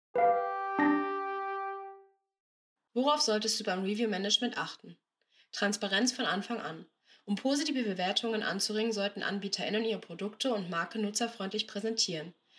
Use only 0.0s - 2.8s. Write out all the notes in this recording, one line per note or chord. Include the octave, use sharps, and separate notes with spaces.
G4 B4 F5
D4 A#6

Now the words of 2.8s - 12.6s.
Worauf solltest du beim Review Management achten? Transparenz von Anfang an. Um positive Bewertungen anzuringen, sollten AnbieterInnen ihre Produkte und Marke nutzerfreundlich präsentieren,